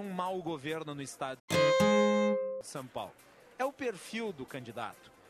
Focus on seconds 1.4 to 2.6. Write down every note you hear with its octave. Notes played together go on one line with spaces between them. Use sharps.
D3 E4 C5 D#5
G#3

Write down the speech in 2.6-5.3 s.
de São Paulo, é o perfil do candidato,